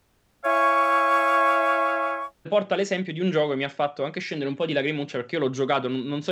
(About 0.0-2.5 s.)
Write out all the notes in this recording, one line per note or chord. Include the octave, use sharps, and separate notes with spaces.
E4 C#5 E5 F5 G#5 C#6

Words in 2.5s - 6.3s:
porta l'esempio di un gioco che mi ha fatto anche scendere un po' di lacrimuccia perché io l'ho giocato, non, non so